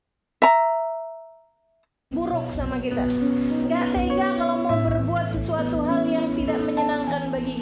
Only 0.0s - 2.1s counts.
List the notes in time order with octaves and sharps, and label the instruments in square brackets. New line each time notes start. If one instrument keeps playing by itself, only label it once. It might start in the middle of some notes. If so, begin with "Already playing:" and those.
[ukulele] E5 A#5